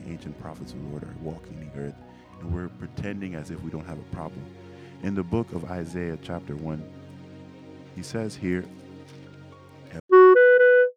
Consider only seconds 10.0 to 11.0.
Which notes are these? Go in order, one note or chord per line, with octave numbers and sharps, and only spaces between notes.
F#4
B4
B4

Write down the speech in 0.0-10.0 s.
ancient prophets of the Lord are walking the earth, and we're pretending as if we don't have a problem. In the book of Isaiah, chapter 1, he says here, I